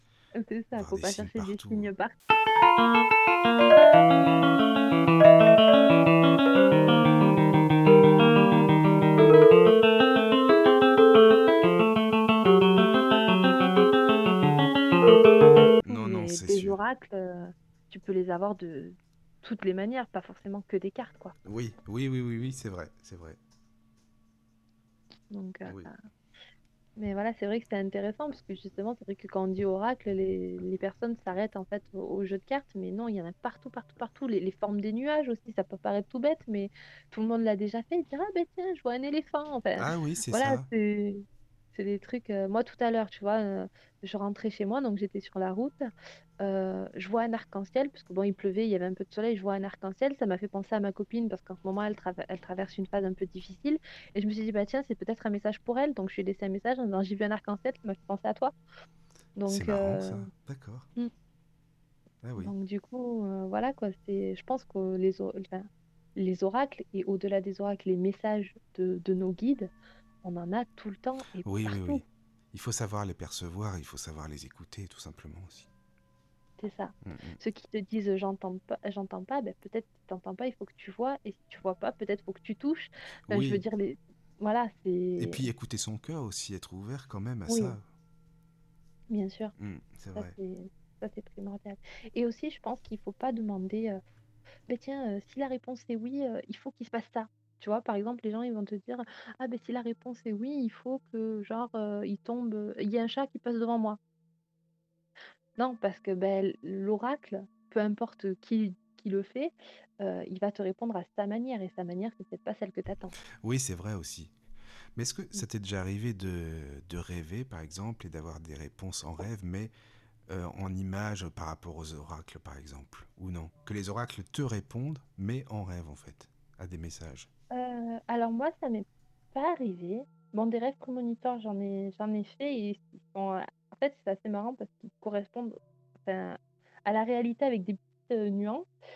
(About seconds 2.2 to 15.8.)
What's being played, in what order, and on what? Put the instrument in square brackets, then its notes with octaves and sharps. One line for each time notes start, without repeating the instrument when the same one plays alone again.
[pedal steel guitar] A4
A4
[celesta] A#5
[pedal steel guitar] F4 [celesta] B5
[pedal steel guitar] A#3
A4
A4
F4
A#3
[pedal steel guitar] F4 [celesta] D5
[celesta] D#5
[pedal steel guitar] D4
[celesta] E5
[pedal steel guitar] E3 [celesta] F5
[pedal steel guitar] C#4
E3
C#4
A3
C#4
E3
E3
[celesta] D#5
[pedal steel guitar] E3 [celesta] E5
[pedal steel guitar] A3
[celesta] E5
[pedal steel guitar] A3
[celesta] D5
[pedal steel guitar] C#4
E3
E3
C#4
C#4
[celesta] B4
[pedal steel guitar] G3 [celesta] C5
[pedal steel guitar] D#3
A#3
D#3
G3
D#3
D#3
D#3
[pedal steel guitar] G3 [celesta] A#4
[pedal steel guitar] D#3
A#3
G3
D#3
D#3
G3
D#3
[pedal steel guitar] E4 [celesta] A4
[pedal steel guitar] E4 [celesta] A#4
[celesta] A4
[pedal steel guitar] F3
A3
A3
C4
A3
C4
[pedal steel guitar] E4 [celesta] G#4
[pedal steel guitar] C4 [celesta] G#4
[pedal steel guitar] C4
[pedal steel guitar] C4 [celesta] A4
[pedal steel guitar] A3 [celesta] A4
[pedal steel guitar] C4
E4
F3
A3
A3
A3
A3
[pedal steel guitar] F#3 [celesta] G4
[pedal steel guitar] F#3
A3
C4
A3
F#3
C4
F#3
[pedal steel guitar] C4 [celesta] G#4
[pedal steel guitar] C4
A3
F#3
D3
C#4
C#4
F3
[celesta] A#4
[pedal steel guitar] A3 [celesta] A4
[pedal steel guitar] A3 [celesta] G#4
[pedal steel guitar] D3 [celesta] A#4
[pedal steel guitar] A3 [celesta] B4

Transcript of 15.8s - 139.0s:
Non, non, mais c'est des sûr. oracles, euh, tu peux les avoir de toutes les manières, pas forcément que des cartes, quoi. Oui, oui, oui, oui, oui, c'est vrai, c'est vrai. Donc, euh, Oui. Mais voilà, c'est vrai que c'est intéressant parce que justement, c'est vrai que quand on dit oracle, les, les personnes s'arrêtent en fait au, au jeu de cartes, mais non, il y en a partout, partout, partout. Les, les formes des nuages aussi, ça peut paraître tout bête, mais tout le monde l'a déjà fait. Dire ah ben tiens, je vois un éléphant. Enfin, Ah oui, c'est voilà, ça. C'est des trucs. euh, moi, tout à l'heure, tu vois, euh, je rentrais chez moi, donc j'étais sur la route. euh, je vois un arc-en-ciel, parce que bon, il pleuvait, il y avait un peu de soleil. Je vois un arc-en-ciel, ça m'a fait penser à ma copine, parce qu'en ce moment, elle, trava- elle traverse une phase un peu difficile. Et je me suis dit, bah tiens, c'est peut-être un message pour elle. Donc je lui ai laissé un message en disant, j'ai vu un arc-en-ciel, ça m'a fait penser à toi. Donc, C'est marrant, ça. D'accord. hmm. Ah oui. donc du coup, voilà quoi. C'est, je pense que les, o- enfin, les oracles et au-delà des oracles, les messages de, de nos guides, on en a tout le temps et Oui, oui, partout. oui. Il faut savoir les percevoir, il faut savoir les écouter, tout simplement aussi. C'est ça. Mm, mm. Ceux qui te disent j'entends pas, j'entends pas, ben, peut-être t'entends pas, il faut que tu vois. Et si tu vois pas, peut-être faut que tu touches. Oui. Je veux dire, les... voilà, c'est. Et puis écouter son cœur aussi, être ouvert quand même à Oui. ça. Bien sûr. Mm, c'est vrai. ça, c'est primordial. Et aussi, je pense qu'il faut pas demander, euh, ben tiens, euh, si la réponse est oui, euh, il faut qu'il se passe ça. Tu vois, par exemple, les gens, ils vont te dire, ah ben si la réponse est oui, il faut que, genre, euh, il tombe, il y a un chat qui passe devant moi. Non, parce que ben, l'oracle, peu importe qui, qui le fait, euh, il va te répondre à sa manière, et sa manière, c'est peut-être pas celle que tu attends. Oui, c'est vrai aussi. Mais est-ce que Mm. ça t'est déjà arrivé de, de rêver, par exemple, et d'avoir des réponses en rêve, mais euh, en image par rapport aux oracles, par exemple Ou non? Que les oracles te répondent, mais en rêve, en fait, à des messages. Euh, alors moi, ça m'est pas arrivé. Bon, des rêves prémonitoires, j'en ai, j'en ai fait et en fait, c'est assez marrant parce qu'ils correspondent à la réalité avec des petites euh, nuances.